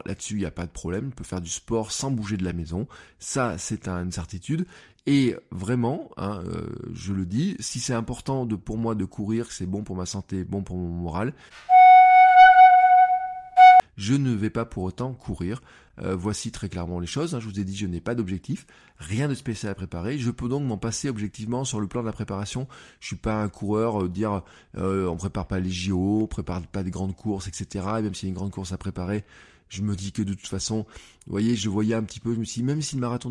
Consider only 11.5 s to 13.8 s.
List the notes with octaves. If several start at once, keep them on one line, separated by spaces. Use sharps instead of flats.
F#5
F#5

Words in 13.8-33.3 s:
je ne vais pas pour autant courir. Euh, voici très clairement les choses. Hein. Je vous ai dit, je n'ai pas d'objectif, rien de spécial à préparer. Je peux donc m'en passer objectivement sur le plan de la préparation. Je suis pas un coureur, euh, dire on prépare pas les JO, on prépare pas des grandes courses, etc. Et même s'il y a une grande course à préparer, je me dis que de toute façon, vous voyez, je voyais un petit peu, je me suis dit, même si le marathon